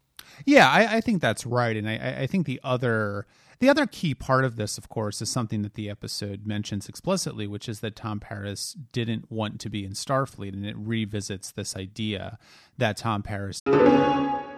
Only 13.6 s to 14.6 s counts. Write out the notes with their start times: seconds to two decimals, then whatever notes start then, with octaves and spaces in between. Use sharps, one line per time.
13.66 C#3
13.73 D3
13.79 B3
13.86 C#4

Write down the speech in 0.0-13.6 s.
Yeah, I, I think that's right, and I, I think the other the other key part of this, of course, is something that the episode mentions explicitly, which is that Tom Paris didn't want to be in Starfleet, and it revisits this idea that Tom Paris